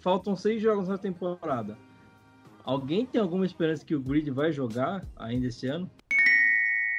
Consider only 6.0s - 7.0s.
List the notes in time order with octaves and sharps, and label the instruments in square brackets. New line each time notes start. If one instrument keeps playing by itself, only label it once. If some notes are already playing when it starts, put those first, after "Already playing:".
[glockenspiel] C#7
A#6
B6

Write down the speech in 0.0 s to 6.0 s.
faltam seis jogos na temporada. Alguém tem alguma esperança que o Grid vai jogar ainda esse ano?